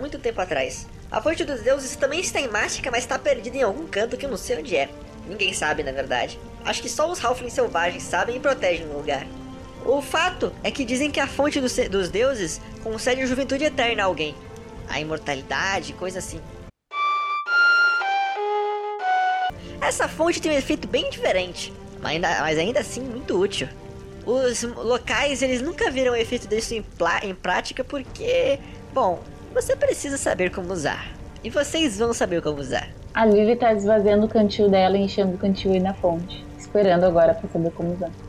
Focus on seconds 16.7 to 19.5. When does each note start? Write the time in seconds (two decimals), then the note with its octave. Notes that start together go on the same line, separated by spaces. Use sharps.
16.94 D6
17.49 F6
18.04 G5
18.38 G#4
19.02 F#5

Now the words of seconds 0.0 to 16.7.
muito tempo atrás. A fonte dos deuses também está em mágica, mas está perdida em algum canto que eu não sei onde é. Ninguém sabe, na verdade. Acho que só os Halflings selvagens sabem e protegem o lugar. O fato é que dizem que a fonte dos, dos deuses concede juventude eterna a alguém. A imortalidade, coisa assim.